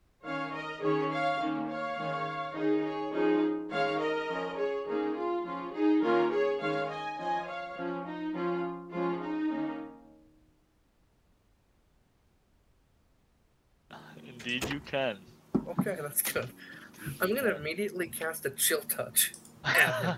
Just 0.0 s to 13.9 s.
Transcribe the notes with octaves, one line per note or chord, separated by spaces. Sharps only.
D#3 C#4 C#5 F5
A#4 D#5
D#3 C#4 G#4 C#5
C#5 F5
D#3 A#3 C#4
C#5 F5
D#3 G#3 C#4
D#3 C#4 D#4 G#4
G#4 C#5
F3 G#3 C#4 D#4 G#4
D#3 G#3 C#4 C#5 F5
A#4 D#5
F3 C#4
G#4 C#5
D#3 A#3 C#4 D#4 G#4
F4
F3 C#4 F4
D#4 G#4
D#3 A#3 C#4 F4 A#4
G#4 C#5
D#3 G#3 C#4 C#5 F5
D#5 G#5
F3 C#4 D#5 G#5
C#5 F5
F3 C#4
D#4
F3 C#4 F4
F3 G#3 C#4 F4
D#4
D#3 A#3 C#4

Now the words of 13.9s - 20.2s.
Indeed, you can. Okay, that's good. I'm gonna immediately cast a chill touch.